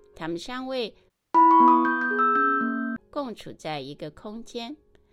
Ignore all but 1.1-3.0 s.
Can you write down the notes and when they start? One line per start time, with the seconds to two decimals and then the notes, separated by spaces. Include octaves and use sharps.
1.34 E4 B5
1.51 C#6
1.60 B3
1.68 D#6
1.85 B3 G6
2.01 G6
2.11 G#4
2.19 E6
2.35 C#4 G6
2.61 A#3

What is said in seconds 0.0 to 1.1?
他们三位